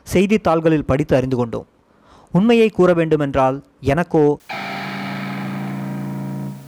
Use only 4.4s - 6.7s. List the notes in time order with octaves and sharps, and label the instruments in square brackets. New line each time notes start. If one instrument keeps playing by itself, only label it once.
[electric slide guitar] C#3 G3 E5 F5 G5 G#5